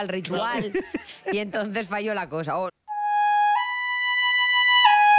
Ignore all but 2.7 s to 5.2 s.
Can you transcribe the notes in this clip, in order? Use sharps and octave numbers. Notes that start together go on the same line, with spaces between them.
G#5
B5
G#5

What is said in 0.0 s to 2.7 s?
el ritual y entonces falló la cosa. O